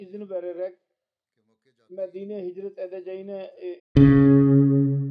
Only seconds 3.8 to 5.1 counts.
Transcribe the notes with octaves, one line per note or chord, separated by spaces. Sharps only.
C#3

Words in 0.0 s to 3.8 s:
izin vererek Medine'ye hicret edeceğine e,